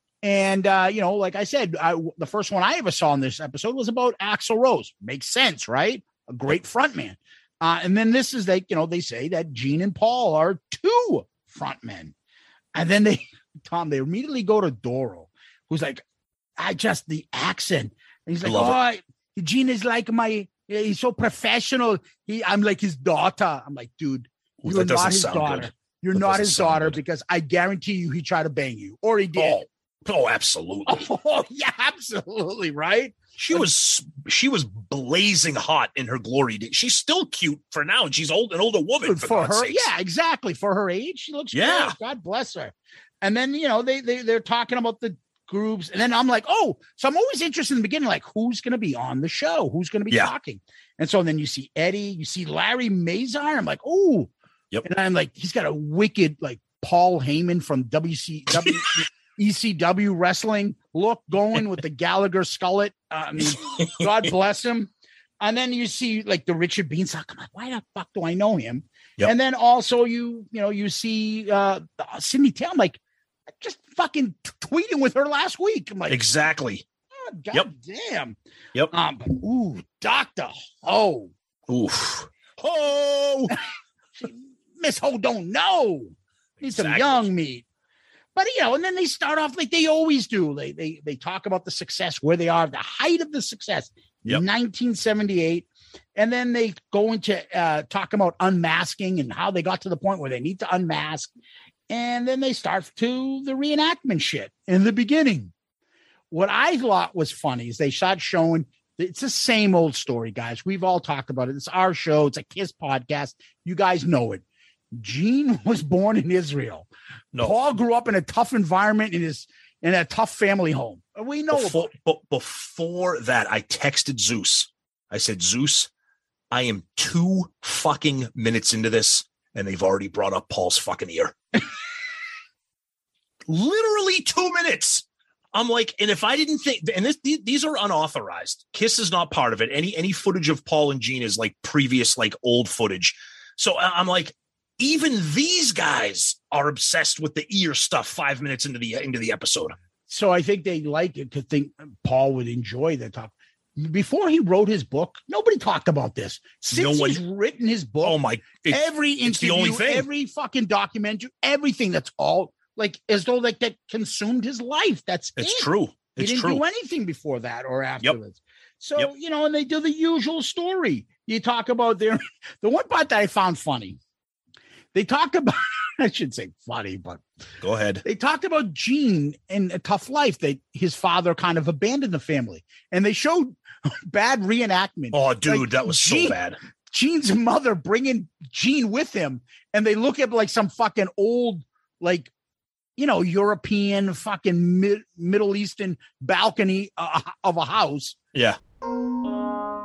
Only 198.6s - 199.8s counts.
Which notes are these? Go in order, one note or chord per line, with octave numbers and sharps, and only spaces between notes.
B3 A#4 C5
G#3 C#4